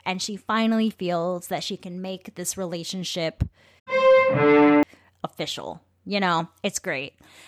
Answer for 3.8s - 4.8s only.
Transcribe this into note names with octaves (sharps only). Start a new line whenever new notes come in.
C5
D3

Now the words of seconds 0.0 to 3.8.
And she finally feels that she can make this relationship